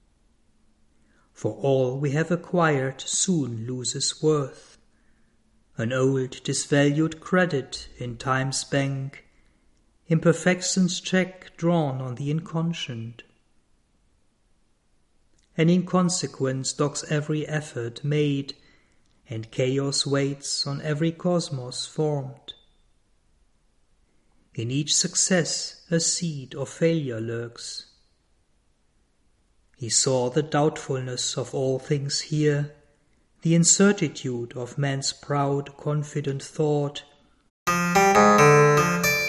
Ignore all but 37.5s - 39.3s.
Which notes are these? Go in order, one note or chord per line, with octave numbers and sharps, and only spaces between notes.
F3
G3
G#2
D3
F3
D5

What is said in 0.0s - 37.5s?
For all we have acquired soon loses worth, an old disvalued credit in time's bank imperfection's check drawn on the inconscient. An inconsequence docks every effort made, and chaos waits on every cosmos formed. In each success a seed of failure lurks. He saw the doubtfulness of all things here, the incertitude of man's proud, confident thought,